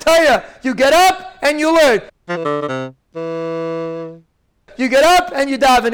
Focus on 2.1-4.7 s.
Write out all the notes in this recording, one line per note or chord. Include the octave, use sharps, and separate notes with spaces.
F3
E3
D3
D3
C3
E3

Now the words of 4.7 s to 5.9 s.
You get up and you daven.